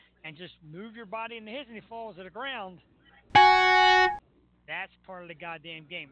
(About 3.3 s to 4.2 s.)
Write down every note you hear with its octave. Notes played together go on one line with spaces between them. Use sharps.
F#4 G#5